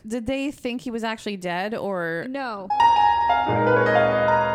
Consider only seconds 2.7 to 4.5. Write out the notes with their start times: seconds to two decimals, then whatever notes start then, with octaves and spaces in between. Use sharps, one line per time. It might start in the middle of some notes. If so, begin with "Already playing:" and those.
Already playing: G#5
2.80 A#5
2.96 G#5
3.29 F5
3.46 A#2 G#3 D#4
3.56 A#4
3.67 B4
3.76 C#5
3.86 D#5
3.95 F5
4.12 D#5
4.28 A#5